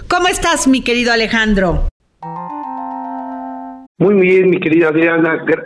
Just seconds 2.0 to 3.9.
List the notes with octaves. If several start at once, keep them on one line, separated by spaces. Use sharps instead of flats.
E3 G5 A#5
F3 A5 C6
D4 A5 C6
C4 G5 A#5
F5 A5
G5 A#5
F5 A5
E5 G5
F5 A5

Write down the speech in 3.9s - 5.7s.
Muy bien, mi querida Adriana.